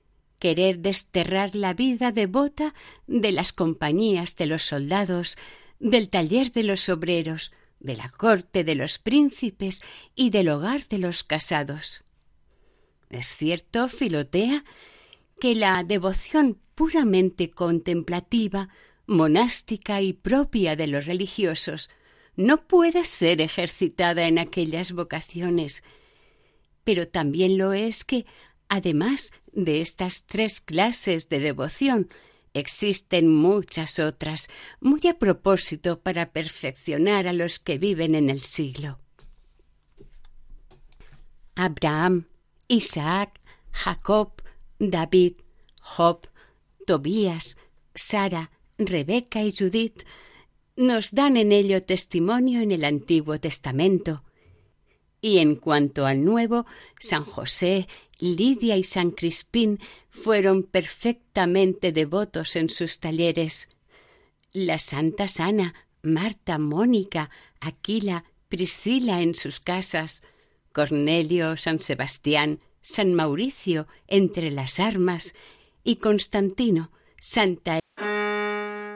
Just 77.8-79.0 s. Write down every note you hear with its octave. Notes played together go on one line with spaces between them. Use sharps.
G#3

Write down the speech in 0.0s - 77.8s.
querer desterrar la vida devota de las compañías de los soldados, del taller de los obreros, de la corte de los príncipes y del hogar de los casados. Es cierto, Filotea, que la devoción puramente contemplativa, monástica y propia de los religiosos no puede ser ejercitada en aquellas vocaciones, pero también lo es que, además de estas tres clases de devoción, existen muchas otras, muy a propósito para perfeccionar a los que viven en el siglo. Abraham, Isaac, Jacob, David, Job, Tobías, Sara, Rebeca y Judith nos dan en ello testimonio en el Antiguo Testamento. Y en cuanto al Nuevo, San José, Lidia y San Crispín fueron perfectamente devotos en sus talleres. La Santa Ana, Marta, Mónica, Aquila, Priscila en sus casas, Cornelio, San Sebastián, San Mauricio entre las armas y Constantino, Santa